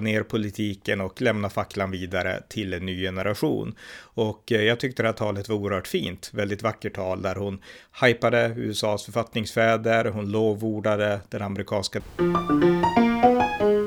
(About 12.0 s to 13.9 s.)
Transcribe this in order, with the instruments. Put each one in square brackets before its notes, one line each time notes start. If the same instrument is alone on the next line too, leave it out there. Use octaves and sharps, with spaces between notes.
[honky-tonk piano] F3
D6
D3
F3
A#5
A#3
B3
G#5
G#3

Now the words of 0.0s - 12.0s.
ner politiken och lämna facklan vidare till en ny generation. Och eh, jag tyckte det här talet var oerhört fint, väldigt vackert tal där hon hypade USAs författningsfäder, hon lovordade den amerikanska